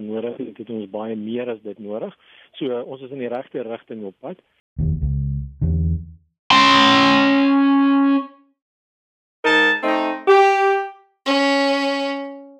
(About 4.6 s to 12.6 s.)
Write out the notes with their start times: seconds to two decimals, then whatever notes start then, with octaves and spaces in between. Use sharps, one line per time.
4.79 F1 D#2
5.02 C#2
5.62 E2 D3
6.51 C#4 C6
9.44 G#2 D#4 A#4 A5
9.83 A3 C4 D#4
10.27 G4
11.26 C#4